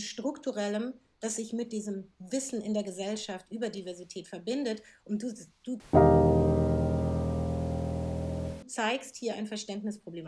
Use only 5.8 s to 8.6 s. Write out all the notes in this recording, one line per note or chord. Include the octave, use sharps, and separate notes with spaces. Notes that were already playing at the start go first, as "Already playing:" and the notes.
E1 D#3 G4 D#5 F5 A#5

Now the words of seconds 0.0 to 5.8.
strukturellem, das sich mit diesem Wissen in der Gesellschaft über Diversität verbindet. Und du, du